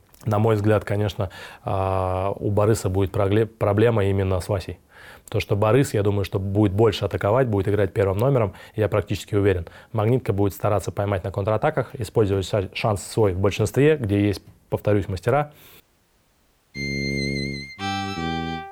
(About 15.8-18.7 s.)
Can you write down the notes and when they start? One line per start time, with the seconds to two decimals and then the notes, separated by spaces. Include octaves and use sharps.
16.76 C#2 C7
17.79 G2 G4 E6
18.16 E2 G4